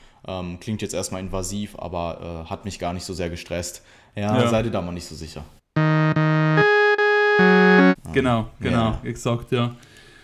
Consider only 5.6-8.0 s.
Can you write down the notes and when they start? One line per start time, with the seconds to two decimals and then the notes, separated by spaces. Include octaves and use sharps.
5.76 D#3
6.16 D#3
6.57 G#4
6.98 G#4
7.39 F#3
7.78 C#4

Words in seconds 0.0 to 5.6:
ähm, klingt jetzt erstmal invasiv, aber äh, hat mich gar nicht so sehr gestresst. Ja, seid ihr da mal nicht so sicher.